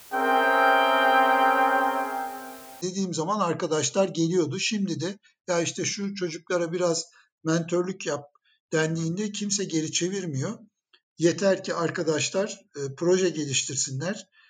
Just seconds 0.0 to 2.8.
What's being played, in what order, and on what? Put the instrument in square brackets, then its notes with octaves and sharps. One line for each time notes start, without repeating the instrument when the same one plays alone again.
[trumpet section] C4 C#4 G#4 A#4 E5 G5